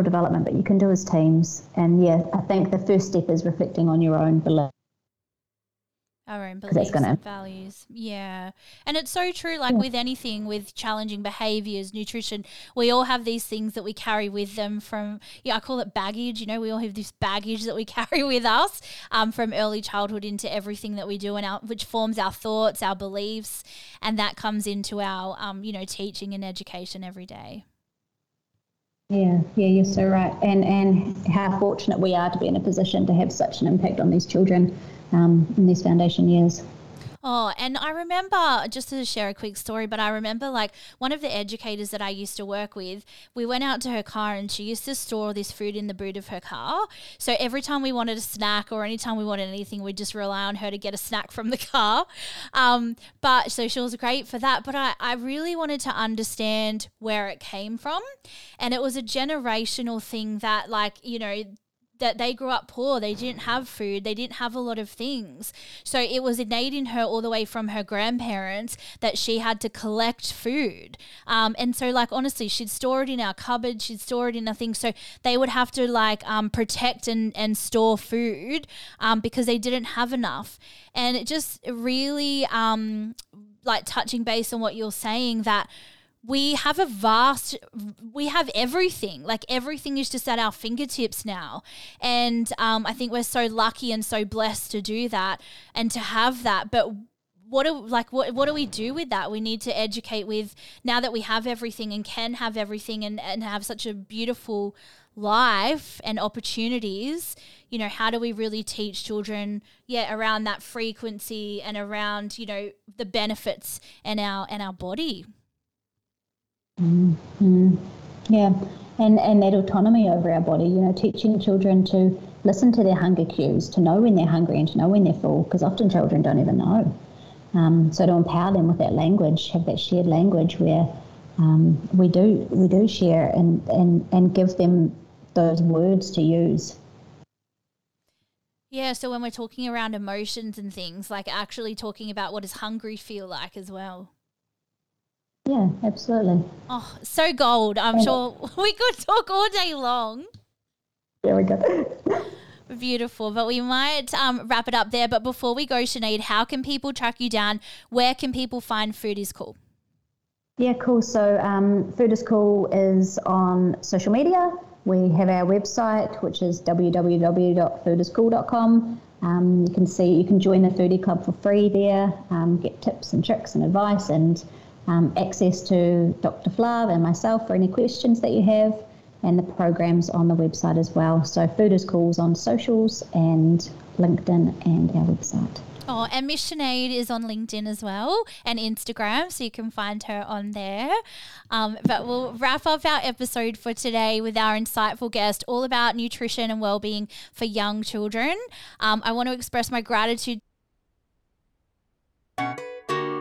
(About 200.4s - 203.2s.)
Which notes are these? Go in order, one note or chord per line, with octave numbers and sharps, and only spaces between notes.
B2 C#4 F#5
B4
D3 A#3 F#4 G4 A#4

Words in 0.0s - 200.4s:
development, but you can do as teams. And yeah, I think the first step is reflecting on your own beliefs our own beliefs gonna... and values. Yeah. And it's so true, like yeah. with anything, with challenging behaviors, nutrition, we all have these things that we carry with them from, yeah, I call it baggage. You know, we all have this baggage that we carry with us um, from early childhood into everything that we do, and our, which forms our thoughts, our beliefs, and that comes into our, um, you know, teaching and education every day. Yeah, yeah, you're so right. And and how fortunate we are to be in a position to have such an impact on these children um, in these foundation years. Oh, and I remember just to share a quick story, but I remember like one of the educators that I used to work with, we went out to her car and she used to store this food in the boot of her car. So every time we wanted a snack or anytime we wanted anything, we'd just rely on her to get a snack from the car. Um, but so she was great for that. But I, I really wanted to understand where it came from. And it was a generational thing that, like, you know, that they grew up poor. They didn't have food. They didn't have a lot of things. So it was innate in her all the way from her grandparents that she had to collect food. Um, and so, like, honestly, she'd store it in our cupboard. She'd store it in a thing. So they would have to, like, um, protect and, and store food um, because they didn't have enough. And it just really, um, like, touching base on what you're saying that we have a vast we have everything like everything is just at our fingertips now and um, i think we're so lucky and so blessed to do that and to have that but what do like what what do we do with that? We need to educate with now that we have everything and can have everything and, and have such a beautiful life and opportunities, you know, how do we really teach children, yeah, around that frequency and around, you know, the benefits and our and our body? Mm-hmm. Yeah, and and that autonomy over our body, you know, teaching children to listen to their hunger cues, to know when they're hungry and to know when they're full, because often children don't even know. Um, so to empower them with that language, have that shared language where um, we do we do share and, and, and give them those words to use. Yeah, so when we're talking around emotions and things, like actually talking about what does hungry feel like as well. Yeah, absolutely. Oh, so gold. I'm sure we could talk all day long. There we go. Beautiful. But we might um, wrap it up there. But before we go, Sinead, how can people track you down? Where can people find Food is Cool? Yeah, cool. So um, Food is Cool is on social media. We have our website, which is www.foodiscool.com. Um, you can see, you can join the Foodie Club for free there, um, get tips and tricks and advice and um, access to Dr. Flav and myself for any questions that you have and the programs on the website as well. So Food is Cool's on socials and LinkedIn and our website. Oh, and Miss Sinead is on LinkedIn as well and Instagram, so you can find her on there. Um, but we'll wrap up our episode for today with our insightful guest, all about nutrition and well-being for young children. Um, I want to express my gratitude